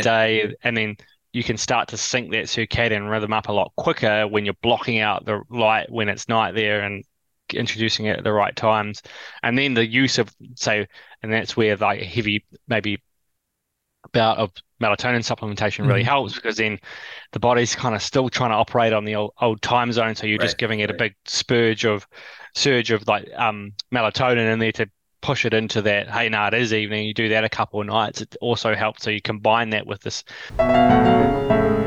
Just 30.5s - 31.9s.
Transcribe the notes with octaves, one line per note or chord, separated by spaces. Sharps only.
B2 E5
E5
B2 F5
A2 F#5
F#3 F5
C#3
C#3
A2 E5
G#3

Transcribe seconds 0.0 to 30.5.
the day, and then you can start to sync that circadian rhythm up a lot quicker when you're blocking out the light when it's night there and introducing it at the right times. And then the use of say, and that's where like heavy maybe bout of melatonin supplementation really mm-hmm. helps because then the body's kind of still trying to operate on the old, old time zone. So you're right, just giving it right. a big spurge of surge of like um, melatonin in there to push it into that. Hey, now it is evening. You do that a couple of nights. It also helps. So you combine that with this